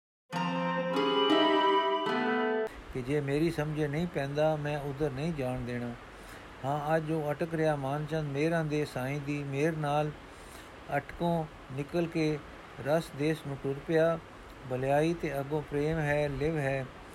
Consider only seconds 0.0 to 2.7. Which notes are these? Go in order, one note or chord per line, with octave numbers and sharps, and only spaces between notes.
F3 C4 A#5
C#4 G4 G#4 B5
D#4 E5
A3 B3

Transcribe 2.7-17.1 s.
ਕਿ ਜੇ ਮੇਰੀ ਸਮਝੇ ਨਹੀਂ ਪੈਂਦਾ, ਮੈਂ ਉਧਰ ਨਹੀਂ ਜਾਣ ਦੇਣਾ। ਹਾਂ, ਅੱਜ ਜੋ ਅਟਕ ਰਿਹਾ ਮਾਨਚੰਦ ਮੇਰਾਂ ਦੇ ਸਾਈਂ ਦੀ ਮੇਰ ਨਾਲ ਅਟਕੋਂ ਨਿਕਲ ਕੇ ਰਸ ਦੇਸ਼ ਨੂੰ ਟੁਰ ਪਿਆ। ਭਲਾਈ ਤੇ ਅਗੋ ਪ੍ਰੇਮ ਹੈ, ਲਿਵ ਹੈ,